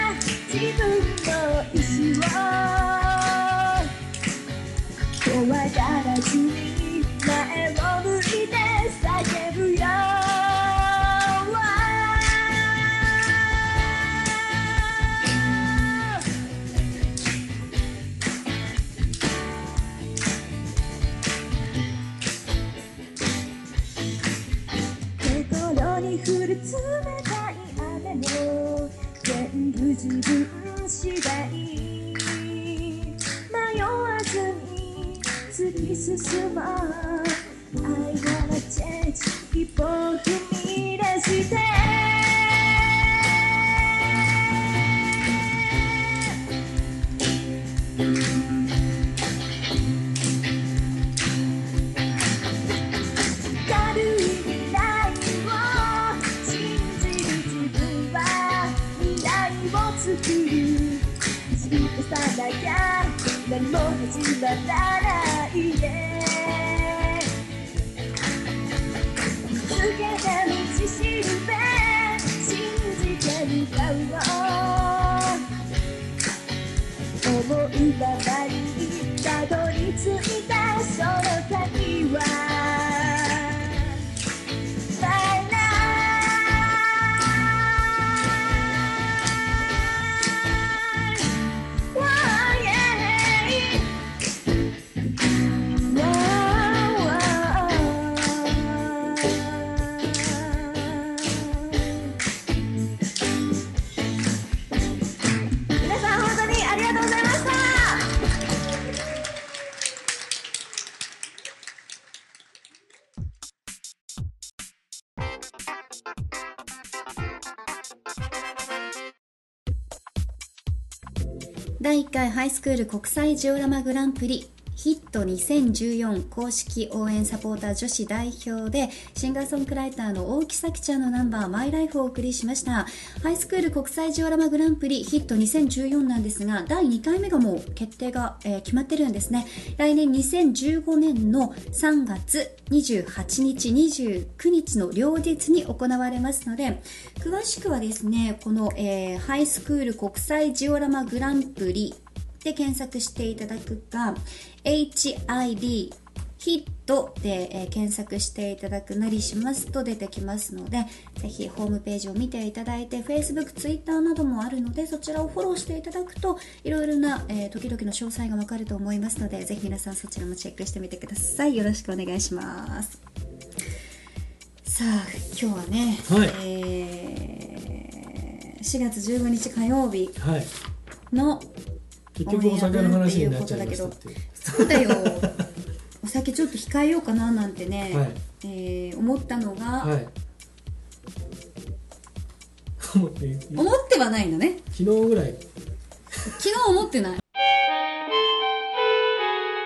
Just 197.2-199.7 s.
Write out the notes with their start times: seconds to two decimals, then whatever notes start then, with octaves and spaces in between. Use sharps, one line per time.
197.36 C#5 G5
197.69 D#4
198.09 A4 C6
198.41 G5
198.74 A4 B4
199.19 F#4 G#4